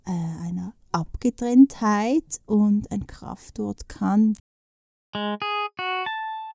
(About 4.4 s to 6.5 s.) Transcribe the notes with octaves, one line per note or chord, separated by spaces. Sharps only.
G#3
G#4
F#4
A5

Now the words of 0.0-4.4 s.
äh, einer Abgetrenntheit und ein Kraftort kann